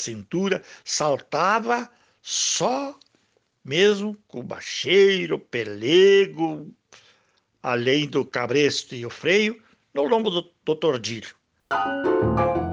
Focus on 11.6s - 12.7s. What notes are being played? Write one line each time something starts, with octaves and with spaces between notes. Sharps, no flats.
G5 A5 B5 D#6 F6 F#6
C#4
D#4 F4 F#4 A4 C5
D#1 A2 F4
C5 F5 G#5 D6
F1 E4 F#5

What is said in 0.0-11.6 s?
cintura, saltava só mesmo com o bacheiro, pelego, além do cabresto e o freio, no lombo do, do tordilho,